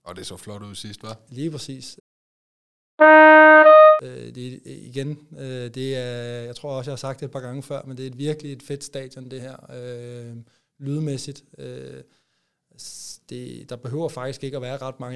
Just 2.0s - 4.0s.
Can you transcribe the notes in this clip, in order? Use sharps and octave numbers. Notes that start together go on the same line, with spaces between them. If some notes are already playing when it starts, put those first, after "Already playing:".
D#4
D#5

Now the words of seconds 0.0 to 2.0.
Og det så flot ud sidst, var? Lige præcis.